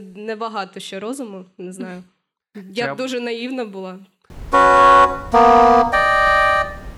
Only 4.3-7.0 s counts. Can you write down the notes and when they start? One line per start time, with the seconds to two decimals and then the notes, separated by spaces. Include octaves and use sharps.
4.53 C#4 F#4 B4
5.33 A#3 B3
5.93 D5 D#5 G5